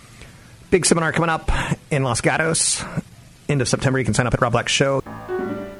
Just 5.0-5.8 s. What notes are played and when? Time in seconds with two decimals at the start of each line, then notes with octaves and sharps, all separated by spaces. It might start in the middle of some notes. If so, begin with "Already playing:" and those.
5.06 A1
5.29 F#4
5.39 A2 G3
5.49 D4